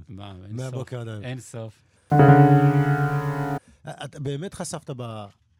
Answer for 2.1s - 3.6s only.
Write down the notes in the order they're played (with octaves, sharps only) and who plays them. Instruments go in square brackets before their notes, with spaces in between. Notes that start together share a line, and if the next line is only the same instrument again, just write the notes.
[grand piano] D3
C#3
D3